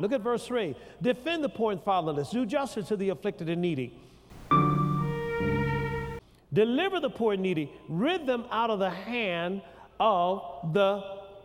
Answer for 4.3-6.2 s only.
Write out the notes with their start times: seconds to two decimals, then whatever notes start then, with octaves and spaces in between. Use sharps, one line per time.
4.51 D3 F3 F#3 D6
5.00 A#4
5.40 C#2 G2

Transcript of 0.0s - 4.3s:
Look at verse 3. Defend the poor and fatherless, do justice to the afflicted and needy.